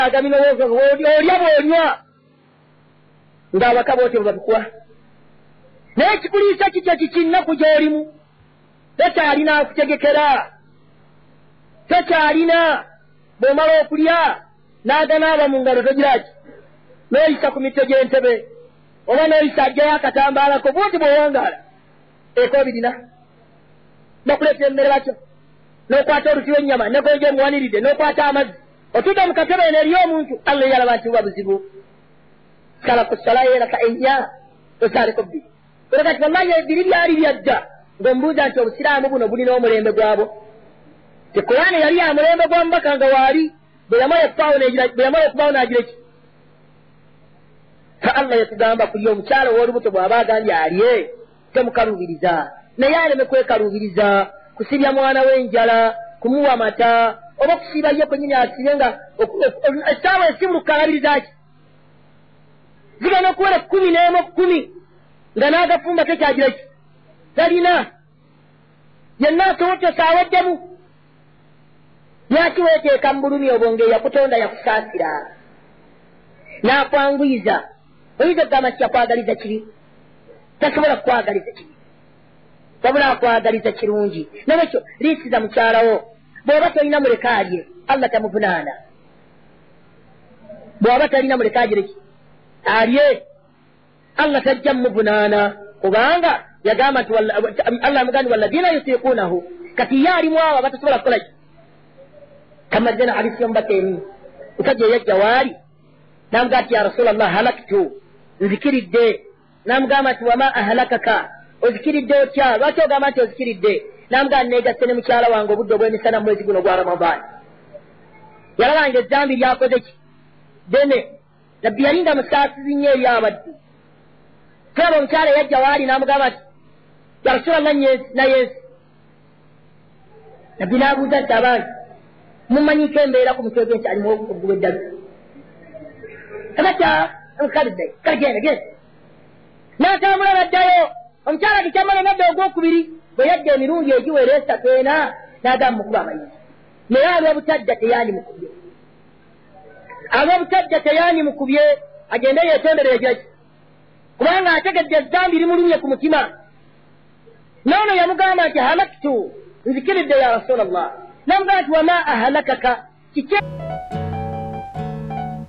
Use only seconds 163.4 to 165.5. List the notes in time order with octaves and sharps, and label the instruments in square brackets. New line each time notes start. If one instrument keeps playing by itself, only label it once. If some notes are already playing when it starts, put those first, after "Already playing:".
Already playing: [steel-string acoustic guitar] D#2 D#3 F#3 B3 E4
[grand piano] E5
F#5
[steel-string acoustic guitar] F#2 D#3 F#3 A3 E4 [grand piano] F#5
[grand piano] G5
G5
G5
[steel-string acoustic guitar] D#2 D#3 A3 [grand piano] F#5
[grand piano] G5
F#5